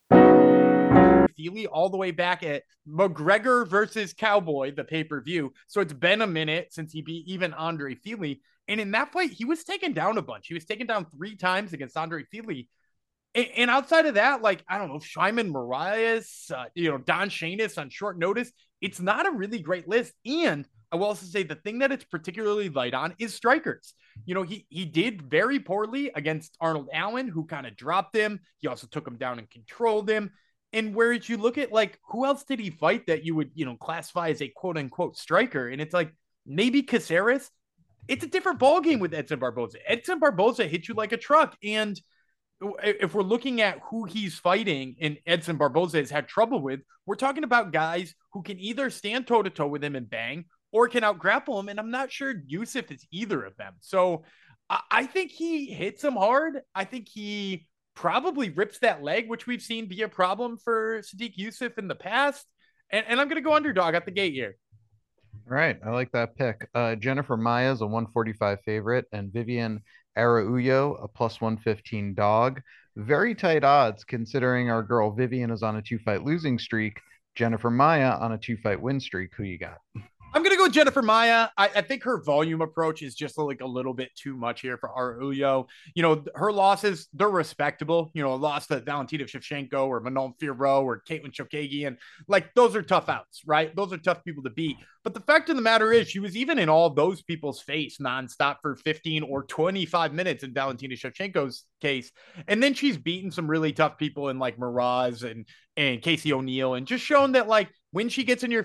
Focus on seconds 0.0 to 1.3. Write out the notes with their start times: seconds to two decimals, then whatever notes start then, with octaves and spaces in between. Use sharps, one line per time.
0.11 C#3 F#3 B3 D#4 F#4
0.91 C#2 C#3 F#3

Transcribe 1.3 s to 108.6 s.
Fili all the way back at McGregor versus Cowboy, the pay per view. So it's been a minute since he beat even Andre Fili. And in that fight, he was taken down a bunch. He was taken down three times against Andre Fili. And, and outside of that, like, I don't know, Sheymon Moraes, uh, you know, Don Shainis on short notice, it's not a really great list. And I will also say the thing that it's particularly light on is strikers. You know, he he did very poorly against Arnold Allen, who kind of dropped him. He also took him down and controlled him. And whereas you look at like who else did he fight that you would, you know, classify as a quote unquote striker? And it's like maybe Caceres. It's a different ballgame with Edson Barboza. Edson Barboza hit you like a truck. And if we're looking at who he's fighting and Edson Barboza has had trouble with, we're talking about guys who can either stand toe to toe with him and bang or can out grapple him. And I'm not sure Yusuff is either of them. So I think he hits him hard. I think he probably rips that leg, which we've seen be a problem for Sodiq Yusuff in the past. And, and I'm going to go underdog at the gate here. Right. I like that pick. Uh, Jennifer Maia is a 145 favorite, and Vivian Araujo, a plus 115 dog. Very tight odds considering our girl Vivian is on a two fight losing streak. Jennifer Maia on a two fight win streak. Who you got? I'm Jennifer Maia. I, I, think her volume approach is just like a little bit too much here for Araujo. You know, her losses, they're respectable. You know, a loss to Valentina Shevchenko or Manon Fiorot or Katlyn Chookagian. Like those are tough outs, right? Those are tough people to beat. But the fact of the matter is, she was even in all those people's face nonstop for 15 or 25 minutes in Valentina Shevchenko's case. And then she's beaten some really tough people in like Miraz and and Casey O'Neill and just shown that like when she gets in your